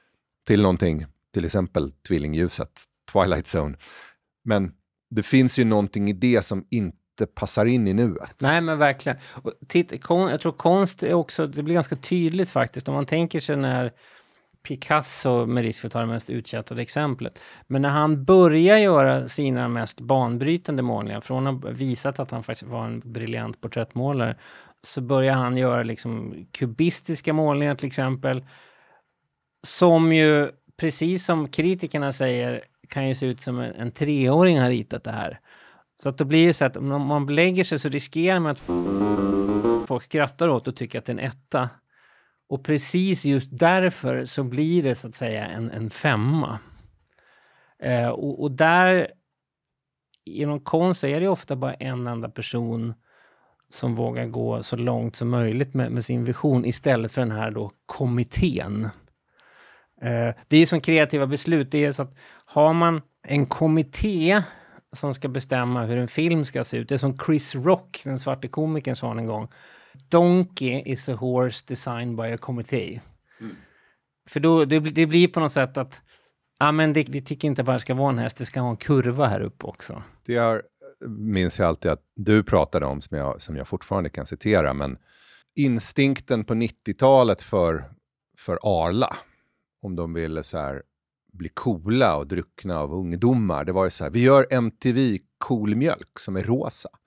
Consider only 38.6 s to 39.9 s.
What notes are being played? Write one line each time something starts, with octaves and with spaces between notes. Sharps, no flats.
F2
G2
G#2
G2
G2
G#2
A#2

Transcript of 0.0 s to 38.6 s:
till någonting, till exempel tvillingljuset, Twilight Zone. Men det finns ju någonting i det som inte inte passar in i nuet. Nej men verkligen. Och titta, kon, jag tror konst är också, det blir ganska tydligt faktiskt om man tänker sig när Picasso, med risk för att ta det mest uttjatade exemplet. Men när han börjar göra sina mest banbrytande målningar, från att ha visat att han faktiskt var en briljant porträttmålare, så börjar han göra liksom kubistiska målningar till exempel. Som ju, precis som kritikerna säger, kan ju se ut som en, en treåring har ritat det här. Så att då blir det så att om man lägger sig så riskerar man att